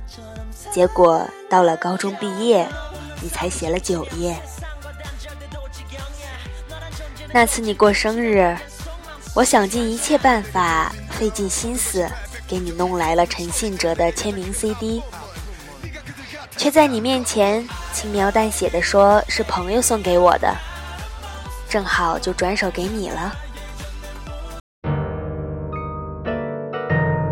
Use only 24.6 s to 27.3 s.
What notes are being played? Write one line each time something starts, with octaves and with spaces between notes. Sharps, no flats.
G1 D#2
D#6 C#7
A#3 F#4 A4 B4 D5 E5
A#4 B4 F#5 D6 E6
F1 F#2 D#3 D#5 A#5 A#6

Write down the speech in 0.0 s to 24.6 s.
结果到了高中毕业，你才写了九页。那次你过生日，我想尽一切办法，费尽心思 给你弄来了陈信哲的签名 CD，却在你面前轻描淡写的说是朋友送给我的，正好就转手给你了。